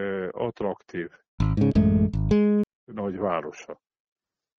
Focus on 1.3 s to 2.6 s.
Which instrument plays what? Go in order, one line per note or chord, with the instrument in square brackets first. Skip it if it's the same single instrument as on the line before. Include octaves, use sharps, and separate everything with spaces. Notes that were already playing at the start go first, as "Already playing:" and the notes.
[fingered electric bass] G#1
G#2 C#3
A1 F#2 G#3 A3
G#1
G#3